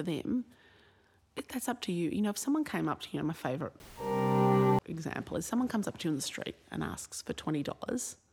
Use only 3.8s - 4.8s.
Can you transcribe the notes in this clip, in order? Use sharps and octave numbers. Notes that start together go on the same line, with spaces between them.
C3 G3 D4 A#4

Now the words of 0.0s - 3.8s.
them, that's up to you. You know, if someone came up to you, know, my favourite